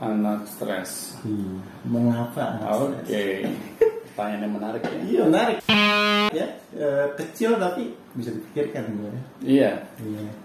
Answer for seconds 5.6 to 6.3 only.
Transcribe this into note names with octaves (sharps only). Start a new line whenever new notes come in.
A3
G#3